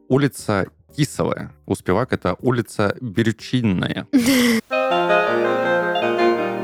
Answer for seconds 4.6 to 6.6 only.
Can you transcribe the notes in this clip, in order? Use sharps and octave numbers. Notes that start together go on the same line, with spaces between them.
C4 D#5
F3 F5
G#3 D#5
A#2 D5
C4 C5
F3 C5
G#3
F5
A#2 D#5
A#2 F4
G3 D#4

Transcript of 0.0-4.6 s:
Улица Кисовая. У Спивак это улица Берючинная.